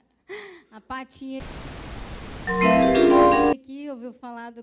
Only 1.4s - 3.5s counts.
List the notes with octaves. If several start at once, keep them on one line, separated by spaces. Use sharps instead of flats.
F#3 A#4 C6
A3 C4 E4 B4 E5 F5
G4 G#4
C#4 D4 F4 G4 G#4 A#4
D5 F5 G5 B5 C6
D4 G#4 A#4 F#5